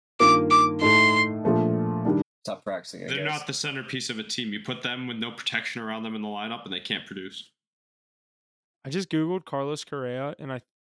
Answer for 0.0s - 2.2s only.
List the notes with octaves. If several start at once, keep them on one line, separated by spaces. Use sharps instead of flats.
G2 D#3 A#3 F4 D6
D6
A2 A3 D#4 C6
A#2 F3 A3 D4
D#3 G3 D4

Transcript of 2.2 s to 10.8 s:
stopped practicing. I they're guess. not the centerpiece of a team. You put them with no protection around them in the lineup, and they can't produce. I just googled Carlos Correa, and I